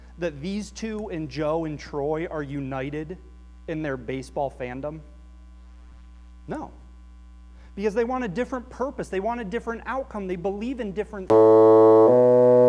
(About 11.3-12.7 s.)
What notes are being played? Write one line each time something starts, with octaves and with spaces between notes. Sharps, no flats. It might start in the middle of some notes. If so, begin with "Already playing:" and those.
Already playing: A2
B2